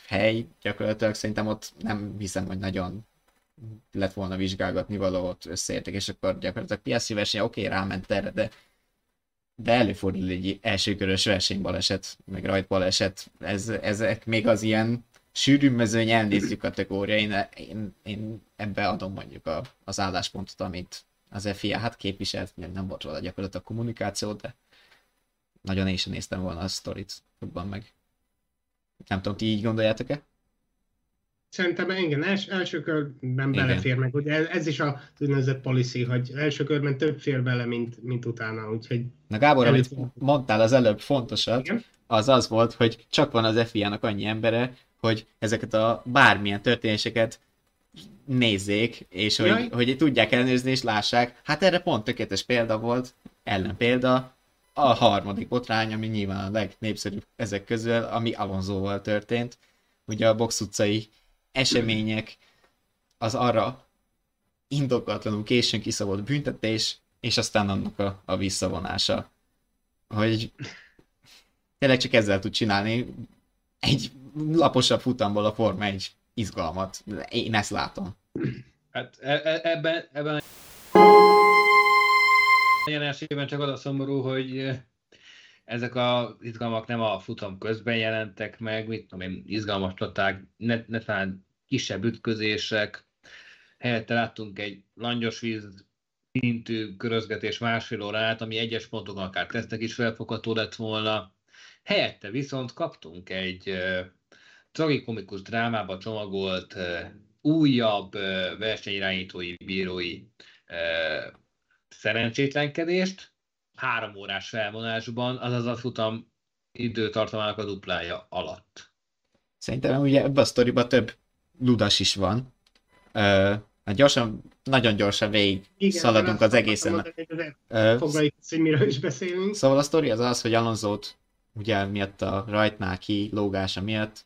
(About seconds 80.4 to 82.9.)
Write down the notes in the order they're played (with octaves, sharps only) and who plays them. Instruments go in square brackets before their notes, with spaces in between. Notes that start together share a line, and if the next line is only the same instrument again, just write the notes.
[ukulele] G#4 [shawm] C6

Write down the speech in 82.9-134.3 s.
jelenségben csak az a szomorú, hogy ezek a izgalmak nem a futam közben jelentek meg, mit tudom én, izgalmas csaták, ne, ne talán kisebb ütközések, helyette láttunk egy langyos víz szintű körözgetés másfél órát, ami egyes pontokon akár tesztek is felfogható lett volna. Helyette viszont kaptunk egy uh, tragikomikus drámába csomagolt uh, újabb uh, versenyirányítói, bírói szerencsétlenkedést, három órás felvonásban, azaz a futam időtartamának a duplája alatt. Szerintem ugye ebben a sztoriban több ludas is van. Uh, hát gyorsan, nagyon gyorsan végig Igen, szaladunk az egészen. Foglaljuk hogy miről is beszélünk. Szóval a sztori az az, hogy Alonso-t ugye miatt a rajtnál ki lógása miatt